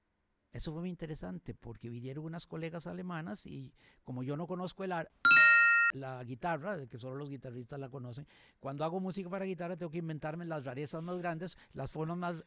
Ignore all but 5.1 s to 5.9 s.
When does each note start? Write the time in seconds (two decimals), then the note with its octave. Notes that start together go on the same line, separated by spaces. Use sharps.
5.25 F6
5.31 E7
5.37 A#6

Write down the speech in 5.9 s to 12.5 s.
la, guitarra, que solo los guitarristas la conocen, cuando hago música para guitarra tengo que inventarme las rarezas más grandes, las formas más